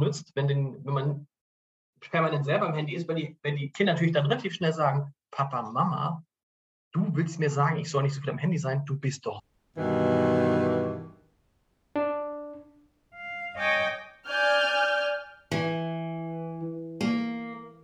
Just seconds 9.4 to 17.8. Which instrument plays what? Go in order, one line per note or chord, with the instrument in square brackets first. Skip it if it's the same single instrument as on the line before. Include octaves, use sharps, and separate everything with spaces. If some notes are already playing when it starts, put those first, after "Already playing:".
[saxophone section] G2 B2 D#3 E3
[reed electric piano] D4
[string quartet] F5
C#5 D#5 G5 G#5 D6
[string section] D5 G#5 F6 G6
[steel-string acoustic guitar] E3
A#3